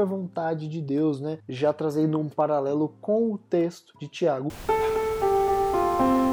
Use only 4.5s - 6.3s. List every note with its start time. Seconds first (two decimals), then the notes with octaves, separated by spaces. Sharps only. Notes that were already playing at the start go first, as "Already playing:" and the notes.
4.69 A4
4.96 A4
5.21 G4
5.47 G4
5.74 F4
5.99 C4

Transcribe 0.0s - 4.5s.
vontade de Deus, né? Já trazendo um paralelo com o texto de Tiago.